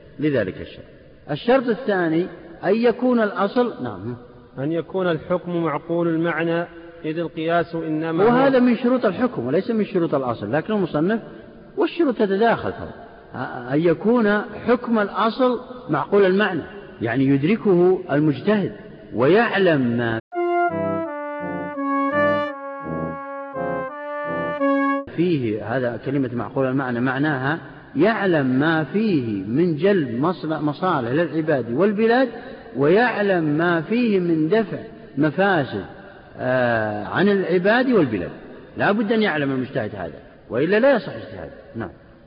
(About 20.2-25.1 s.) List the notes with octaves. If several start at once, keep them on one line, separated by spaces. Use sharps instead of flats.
F4 F5
G2 E3 E4 E5
D4 D5
F#2 D3 F3
C#4 C#5
G#2 E3 D4 D5
C#4 C#5
E2 C3 D#3
E2 C#3 F3 C4 C5
D4 D5
F2 C3 E3
C#4 C#5